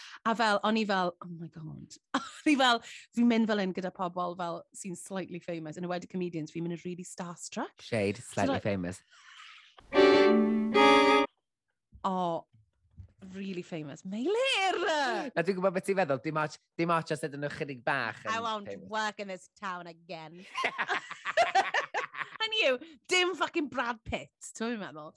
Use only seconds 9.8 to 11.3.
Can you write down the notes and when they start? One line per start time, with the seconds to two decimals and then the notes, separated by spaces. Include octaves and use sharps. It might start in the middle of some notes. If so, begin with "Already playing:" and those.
9.93 C#4 D4 F#4 G4 A4 D5
10.25 A3
10.74 C#4 D4 G#4 A#5 D6